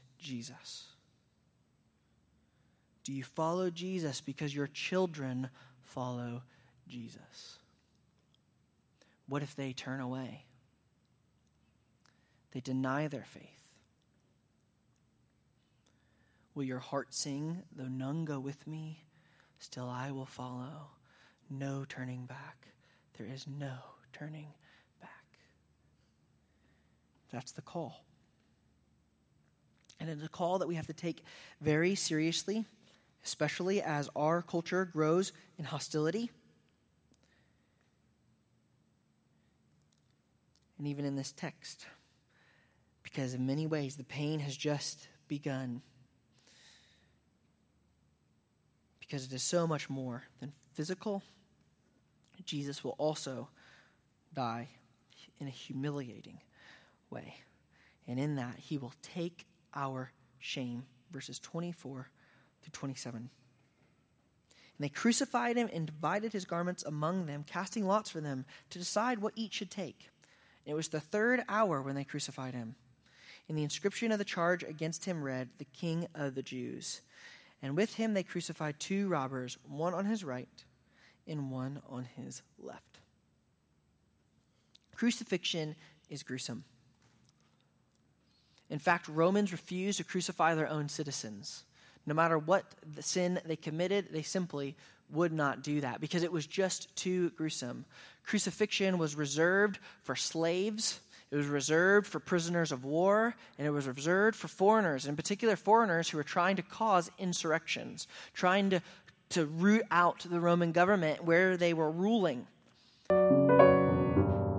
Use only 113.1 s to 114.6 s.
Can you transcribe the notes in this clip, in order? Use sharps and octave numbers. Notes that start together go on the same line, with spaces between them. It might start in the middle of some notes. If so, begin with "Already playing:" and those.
Already playing: F#3 D5
C#3
B4
F#3 C#5
E1
G2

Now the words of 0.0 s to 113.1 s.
Jesus? Do you follow Jesus because your children follow Jesus? What if they turn away? They deny their faith. Will your heart sing, though none go with me, still I will follow? No turning back. There is no turning that's the call. And it's a call that we have to take very seriously, especially as our culture grows in hostility. And even in this text, because in many ways the pain has just begun. Because it is so much more than physical, Jesus will also die in a humiliating way. And in that, he will take our shame. Verses 24 through 27. And they crucified him and divided his garments among them, casting lots for them to decide what each should take. And it was the third hour when they crucified him. And the inscription of the charge against him read, The King of the Jews. And with him they crucified two robbers, one on his right and one on his left. Crucifixion is gruesome. In fact, Romans refused to crucify their own citizens. No matter what the sin they committed, they simply would not do that because it was just too gruesome. Crucifixion was reserved for slaves, it was reserved for prisoners of war, and it was reserved for foreigners, in particular foreigners who were trying to cause insurrections, trying to, to root out the Roman government where they were ruling.